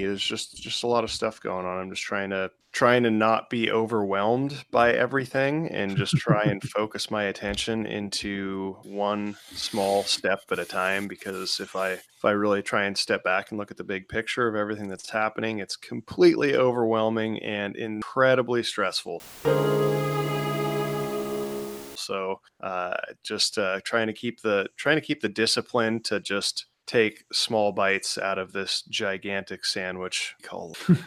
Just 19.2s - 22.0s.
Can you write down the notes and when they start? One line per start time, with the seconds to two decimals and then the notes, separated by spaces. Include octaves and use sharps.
19.45 C#2 D3 E4 G#4 A#4 C5
20.23 C#2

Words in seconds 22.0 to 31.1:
So uh, just uh, trying to keep the trying to keep the discipline to just take small bites out of this gigantic sandwich called